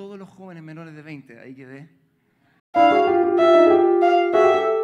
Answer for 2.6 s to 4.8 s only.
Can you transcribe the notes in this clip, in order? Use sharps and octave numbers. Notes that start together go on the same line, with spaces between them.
D4 E4 F5
F#4 G#4
F4 G4
F4 G4
F4 G4 E5
D#4 F4
G#4
F4 G4
F5
F#4 G#4 E5
G4 A4
G4 A4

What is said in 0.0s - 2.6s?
todos los jóvenes menores de 20, ahí quedé,